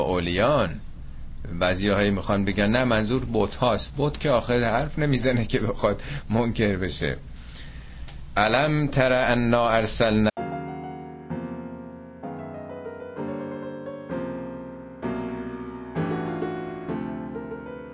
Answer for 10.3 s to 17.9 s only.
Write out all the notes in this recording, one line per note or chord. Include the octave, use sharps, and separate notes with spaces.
D#2 C#3 F#3 A#3 F5
F5
F#5
F#5
E2 C3 F3 A#3
F#2 D#3 G#3 B3 F5
E5
D#5
B4
A#4
B4
G2 D3 G3 A#3 C5
C#5
C5
C5
C5
C#5
C#2 C3 F3 A#3 C5
C2 B2 F#3 A#3
A1 G2 E3 A3 G4
F#4
F4
F#4
D2 C3 F3 A3
A#4
A#4
B4